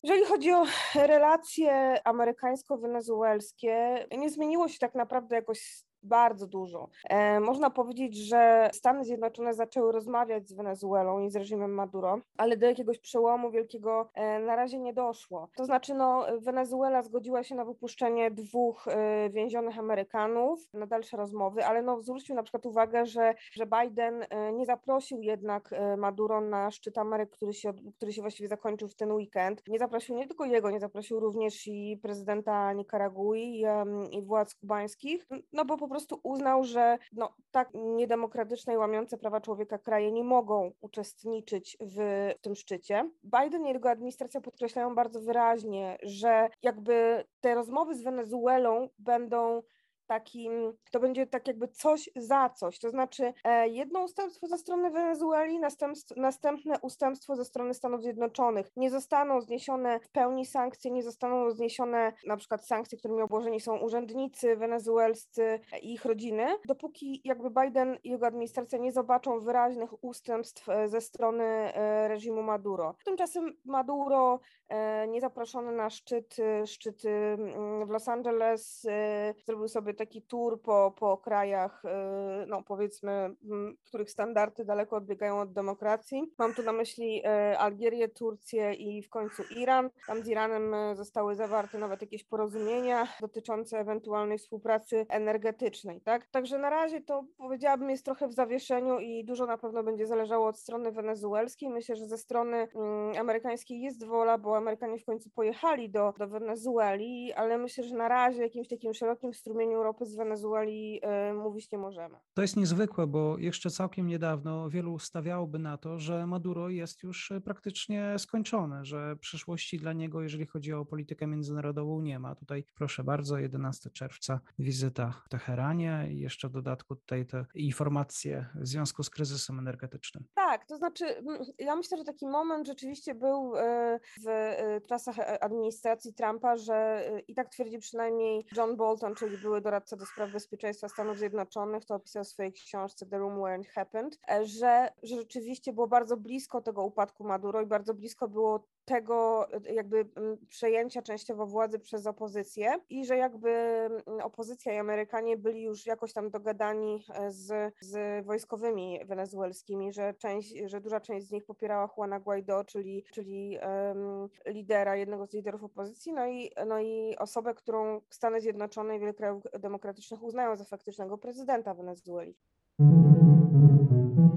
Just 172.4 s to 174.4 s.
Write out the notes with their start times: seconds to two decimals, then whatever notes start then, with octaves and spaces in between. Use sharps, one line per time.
172.79 D3
172.90 E3
173.02 D3
173.14 E3
173.26 D3
173.53 C#3
173.60 D3
173.67 C#3
173.89 B2
174.16 E3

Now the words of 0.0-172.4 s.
Jeżeli chodzi o relacje amerykańsko-wenezuelskie, nie zmieniło się tak naprawdę jakoś bardzo dużo. E, można powiedzieć, że Stany Zjednoczone zaczęły rozmawiać z Wenezuelą i z reżimem Maduro, ale do jakiegoś przełomu wielkiego e, na razie nie doszło. To znaczy, no, Wenezuela zgodziła się na wypuszczenie dwóch e, więzionych Amerykanów na dalsze rozmowy, ale no, zwrócił na przykład uwagę, że, że Biden e, nie zaprosił jednak e, Maduro na szczyt Ameryk, który się, który się właściwie zakończył w ten weekend. Nie zaprosił nie tylko jego, nie zaprosił również i prezydenta Nikaragui i, i władz kubańskich, no bo po prostu uznał, że no, tak niedemokratyczne i łamiące prawa człowieka kraje nie mogą uczestniczyć w, w tym szczycie. Biden i jego administracja podkreślają bardzo wyraźnie, że jakby te rozmowy z Wenezuelą będą takim, to będzie tak jakby coś za coś, to znaczy e, jedno ustępstwo ze strony Wenezueli, następne ustępstwo ze strony Stanów Zjednoczonych. Nie zostaną zniesione w pełni sankcje, nie zostaną zniesione na przykład sankcje, którymi obłożeni są urzędnicy wenezuelscy i ich rodziny, dopóki jakby Biden i jego administracja nie zobaczą wyraźnych ustępstw e, ze strony e, reżimu Maduro. Tymczasem Maduro niezaproszony na szczyt, szczyt w Los Angeles zrobił sobie taki tour po, po krajach, y, no powiedzmy, których standardy daleko odbiegają od demokracji. Mam tu na myśli y, Algierię, Turcję i w końcu Iran. Tam z Iranem y, zostały zawarte nawet jakieś porozumienia dotyczące ewentualnej współpracy energetycznej, tak? Także na razie to powiedziałabym jest trochę w zawieszeniu i dużo na pewno będzie zależało od strony wenezuelskiej. Myślę, że ze strony amerykańskiej jest wola, bo Amerykanie w końcu pojechali do, do Wenezueli, ale myślę, że na razie jakimś takim szerokim strumieniu Europy z Wenezueli y, mówić nie możemy. To jest niezwykłe, bo jeszcze całkiem niedawno wielu stawiałoby na to, że Maduro jest już praktycznie skończony, że przyszłości dla niego, jeżeli chodzi o politykę międzynarodową, nie ma. Tutaj proszę bardzo, 11 czerwca wizyta w Teheranie i jeszcze w dodatku tutaj te informacje w związku z kryzysem energetycznym. Tak, to znaczy ja myślę, że taki moment rzeczywiście był y, w czasach administracji Trumpa, że i tak twierdzi przynajmniej John Bolton, czyli były doradca doradca do spraw bezpieczeństwa Stanów Zjednoczonych, to opisał w swojej książce The Room Where It Happened, e, że, że rzeczywiście było bardzo blisko tego upadku Maduro i bardzo blisko było tego jakby przejęcia częściowo władzy przez opozycję i że jakby opozycja i Amerykanie byli już jakoś tam dogadani z, z wojskowymi wenezuelskimi, że część, że duża część z nich popierała Juana Guaido, czyli, czyli um, lidera, jednego z liderów opozycji, no i, no i osobę, którą Stany Zjednoczone i wiele krajów demokratycznych uznają za faktycznego prezydenta Wenezueli.